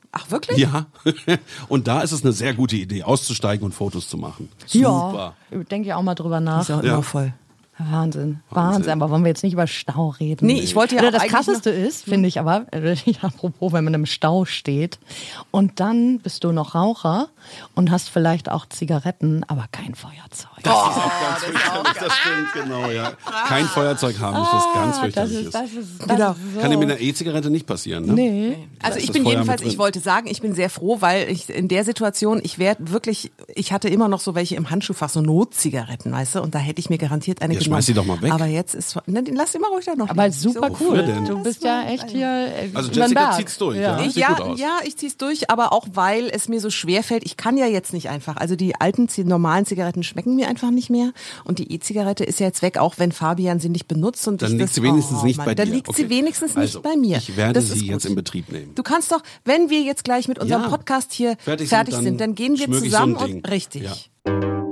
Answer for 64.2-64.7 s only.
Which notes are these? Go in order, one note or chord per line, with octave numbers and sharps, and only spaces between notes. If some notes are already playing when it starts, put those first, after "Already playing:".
G2 D#4 G4
G2